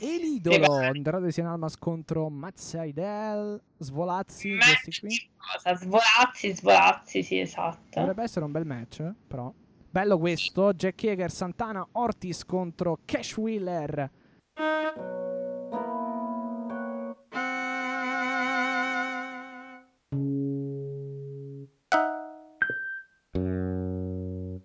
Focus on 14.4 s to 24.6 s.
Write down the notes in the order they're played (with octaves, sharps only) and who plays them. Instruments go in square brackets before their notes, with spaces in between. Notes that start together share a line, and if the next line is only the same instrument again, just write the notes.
[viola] D#4
[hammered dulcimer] B2 F#3
A#3 B3 E4 A#4
C#5 F#5 G5
[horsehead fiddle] C4 F#5
[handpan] C#3
[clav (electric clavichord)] D#4 E5 F#5
[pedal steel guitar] G6
[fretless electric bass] F#2